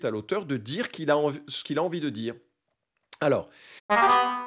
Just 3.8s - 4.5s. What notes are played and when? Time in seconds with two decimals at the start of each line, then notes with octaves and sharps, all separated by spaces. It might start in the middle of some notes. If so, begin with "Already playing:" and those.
3.90 G#3
3.96 A#3
4.02 G4
4.07 B3